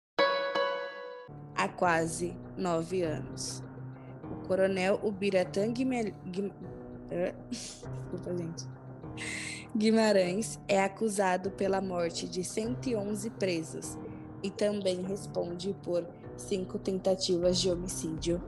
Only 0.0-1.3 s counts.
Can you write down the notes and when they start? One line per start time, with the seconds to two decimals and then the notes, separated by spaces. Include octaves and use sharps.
0.19 B4 C#5
0.55 B4 C#5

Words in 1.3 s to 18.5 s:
há quase nove anos. O coronel Ubiratã. Guimarães é acusado pela morte de 111 presos e também responde por cinco tentativas de homicídio.